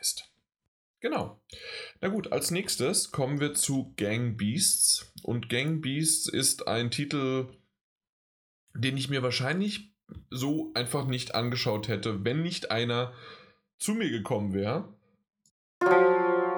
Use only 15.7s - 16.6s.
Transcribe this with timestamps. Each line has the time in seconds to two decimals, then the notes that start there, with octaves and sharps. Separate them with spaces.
15.81 F4
15.86 F#3
15.91 F3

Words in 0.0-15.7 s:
ist. Genau. Na gut, als nächstes kommen wir zu Gang Beasts. Und Gang Beasts ist ein Titel, den ich mir wahrscheinlich so einfach nicht angeschaut hätte, wenn nicht einer zu mir gekommen wäre